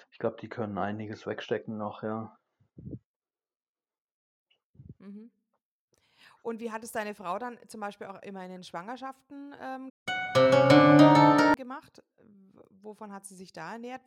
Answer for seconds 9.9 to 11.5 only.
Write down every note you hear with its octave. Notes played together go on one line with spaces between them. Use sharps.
F#5
C3
C#4
D3
D#4
A4
A#4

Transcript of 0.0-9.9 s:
Ich glaube, die können einiges wegstecken noch, ja. Mhm. Und wie hat es deine Frau dann zum Beispiel auch immer in den Schwangerschaften ähm,